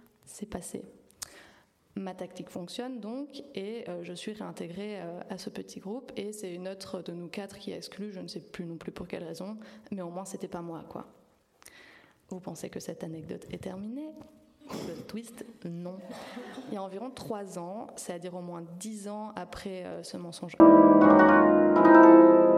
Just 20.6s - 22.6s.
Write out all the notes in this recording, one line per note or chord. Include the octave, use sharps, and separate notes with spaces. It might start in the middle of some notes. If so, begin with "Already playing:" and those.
Already playing: G#2 E3 G3 A#3 E4 G4
F#2 D#3 G#3 F#4
G4
F#4
F4
C3 F3 G#3 E4
D#4
E4
A4